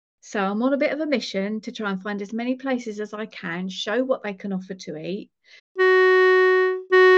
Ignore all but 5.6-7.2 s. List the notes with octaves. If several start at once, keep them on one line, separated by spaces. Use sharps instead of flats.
F#4
F#4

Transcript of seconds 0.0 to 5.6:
so I'm on a bit of a mission to try and find as many places as I can, show what they can offer to eat.